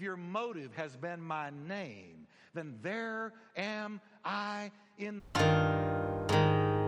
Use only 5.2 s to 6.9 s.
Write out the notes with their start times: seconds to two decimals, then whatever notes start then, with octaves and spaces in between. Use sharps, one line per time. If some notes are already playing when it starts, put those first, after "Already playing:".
5.35 G2 D#3 F4
6.29 G#2 D#3